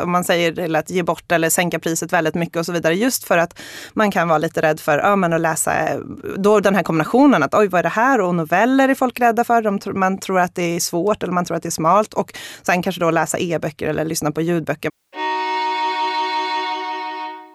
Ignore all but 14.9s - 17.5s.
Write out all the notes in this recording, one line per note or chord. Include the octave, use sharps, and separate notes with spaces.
D#4 F#4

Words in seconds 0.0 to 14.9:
Om man säger till att ge bort eller sänka priset väldigt mycket och så vidare. Just för att man kan vara lite rädd för ja, men att läsa eh, då den här kombinationen att oj vad är det här och noveller är folk rädda för. De, man tror att det är svårt eller man tror att det är smalt och sen kanske då läsa e-böcker eller lyssna på ljudböcker.